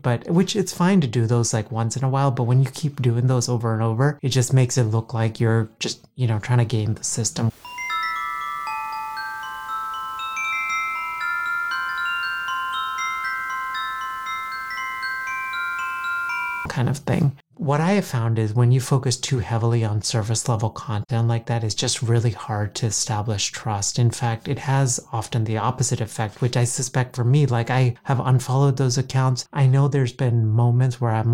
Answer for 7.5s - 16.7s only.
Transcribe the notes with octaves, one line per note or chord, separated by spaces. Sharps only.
B5
C7
E6 A6
B6
D6
D6
A5
A5
G6
C6
E6
C6
E6 E7
D7
E6
C7
E6 C7
B5
F6 A6
F6
C6 G6
A6
F6
F7
G6
C6
E6 G7
E6 C7
G6 B6
C6
E6 A6
C6
E6 C7
G6
B6
C6 C7
G6
C6 D7
F6
C6 E7
F6
B5 D7